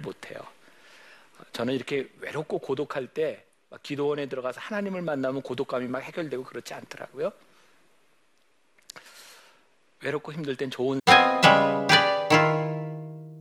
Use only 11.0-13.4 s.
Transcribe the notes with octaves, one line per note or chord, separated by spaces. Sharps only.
B3 C4 F4 D#5 G#5
C#3 G3 G#3 B4 E5
G4 G#4 B4 D5
D#3 E4 F4